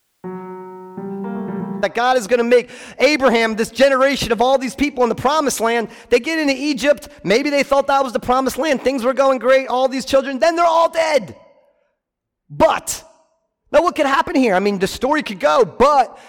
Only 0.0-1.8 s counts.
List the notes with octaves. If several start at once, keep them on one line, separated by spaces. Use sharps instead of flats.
F#3
G3
A#3
A3
G3
G3